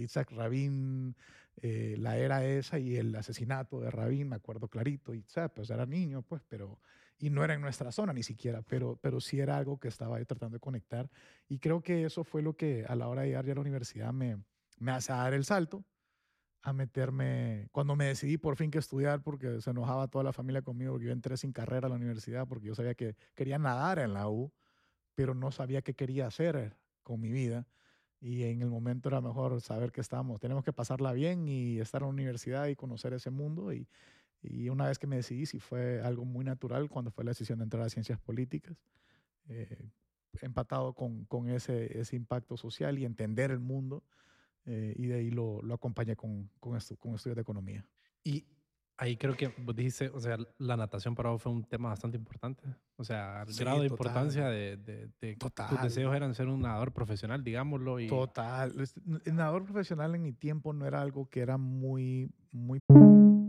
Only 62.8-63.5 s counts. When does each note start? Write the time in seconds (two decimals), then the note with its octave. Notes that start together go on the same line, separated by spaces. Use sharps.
62.90 C#3
62.95 D4
63.01 G#3